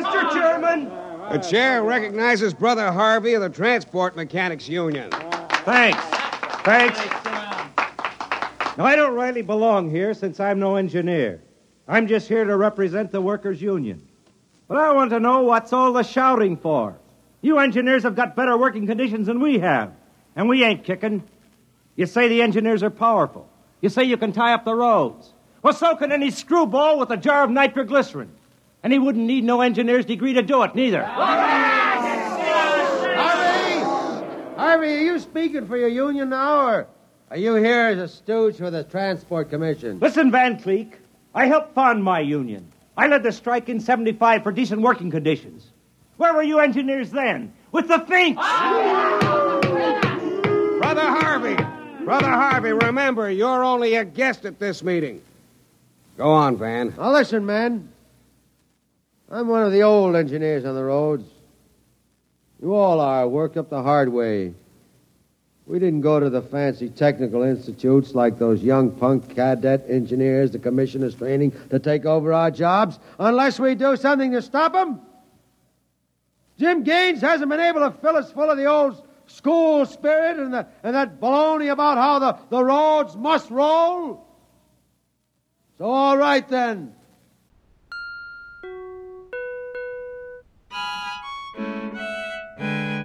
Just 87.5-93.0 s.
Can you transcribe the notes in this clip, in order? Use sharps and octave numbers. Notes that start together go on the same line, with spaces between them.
F6
F#4
B4
B4
G#5 B5 D#6 F6
C#6
G#3 A3 C#4 E4
E5 F#5
D3 G#3 B4 G5 G#5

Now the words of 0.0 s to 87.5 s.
Mr. Chairman! The chair recognizes Brother Harvey of the Transport Mechanics Union. Thanks. Thanks. Now, I don't rightly belong here since I'm no engineer. I'm just here to represent the workers' union. But I want to know what's all the shouting for. You engineers have got better working conditions than we have, and we ain't kicking. You say the engineers are powerful. You say you can tie up the roads. Well, so can any screwball with a jar of nitroglycerin. And he wouldn't need no engineer's degree to do it, neither. Harvey! Harvey, are you speaking for your union now, or are you here as a stooge for the Transport Commission? Listen, Van Cleek, I helped found my union. I led the strike in 75 for decent working conditions. Where were you engineers then? With the Finks! Brother Harvey! Brother Harvey, remember, you're only a guest at this meeting. Go on, Van. Now, listen, man. I'm one of the old engineers on the roads. You all are, worked up the hard way. We didn't go to the fancy technical institutes like those young punk cadet engineers the commission is training to take over our jobs unless we do something to stop them. Jim Gaines hasn't been able to fill us full of the old school spirit and, the, and that baloney about how the, the roads must roll. So, all right then.